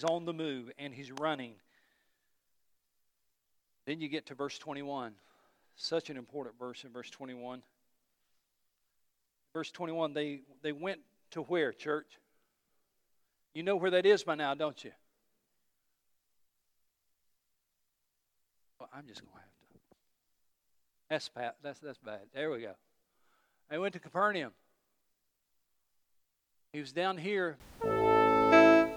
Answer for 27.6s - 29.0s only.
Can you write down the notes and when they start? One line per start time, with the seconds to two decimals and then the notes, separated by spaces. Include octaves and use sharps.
27.83 A1 A4
28.52 E4